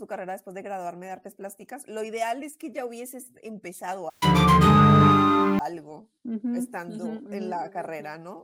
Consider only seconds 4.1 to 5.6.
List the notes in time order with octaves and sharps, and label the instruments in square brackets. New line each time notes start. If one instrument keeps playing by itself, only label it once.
[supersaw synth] D#2 D3 F3 [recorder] B5
[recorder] D6
C6
[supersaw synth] G2 D3 G#3 [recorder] D#6
[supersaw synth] G3 D4 F4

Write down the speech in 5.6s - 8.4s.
algo estando en la carrera, ¿no?